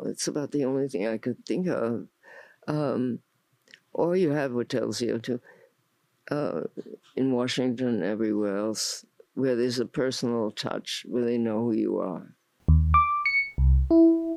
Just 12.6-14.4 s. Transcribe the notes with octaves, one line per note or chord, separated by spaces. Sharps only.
D#2
D6
C#7
C2
E4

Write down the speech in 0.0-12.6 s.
It's about the only thing I could think of. Um, or you have hotels here too, uh, in Washington, everywhere else, where there's a personal touch, where they know who you are.